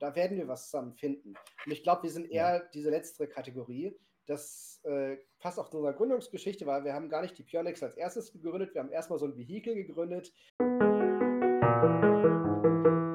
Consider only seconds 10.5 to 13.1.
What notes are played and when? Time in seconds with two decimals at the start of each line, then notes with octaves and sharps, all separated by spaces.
10.60 B3
10.80 G#3
11.00 F#4
11.21 B3
11.42 F#4
11.62 A#2
11.82 E3
12.02 G#3
12.24 E3
12.44 G#2
12.64 E3
12.85 E3